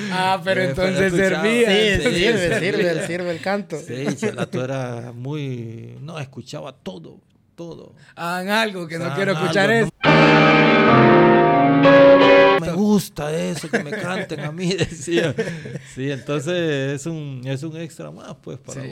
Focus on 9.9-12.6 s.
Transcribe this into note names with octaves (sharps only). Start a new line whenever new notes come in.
D#2 A3 D4 D#5 G5
C3 A#3 F4
C#4
F#3 B4 C#5
G3 B4 C#5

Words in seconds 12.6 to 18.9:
me gusta eso, que me canten a mí, decía. Sí, entonces es un, es un extra más, pues, para Sí.